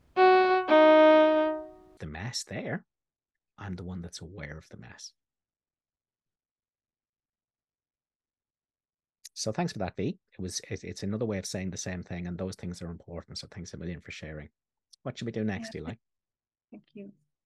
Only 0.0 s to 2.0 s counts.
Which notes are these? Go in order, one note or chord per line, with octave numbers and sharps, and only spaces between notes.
F#4
D#4